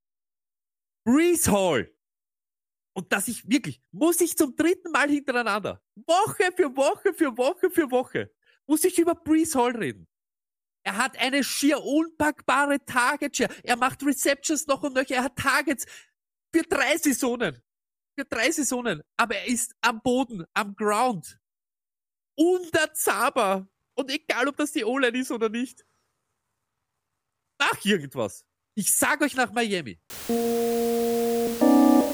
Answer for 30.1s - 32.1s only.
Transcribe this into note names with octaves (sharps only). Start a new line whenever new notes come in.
A#3
B3 C#4 D#4 D5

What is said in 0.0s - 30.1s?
Breeze Hall Und dass ich wirklich, muss ich zum dritten Mal hintereinander, Woche für Woche für Woche für Woche, muss ich über Brees Hall reden. Er hat eine schier unpackbare Target Share. Er macht Receptions noch und nöcher. Er hat Targets für drei Saisonen. Für drei Saisonen. Aber er ist am Boden, am Ground. Unter Zaber. Und egal, ob das die O-Line ist oder nicht. Nach irgendwas. Ich sag euch nach Miami.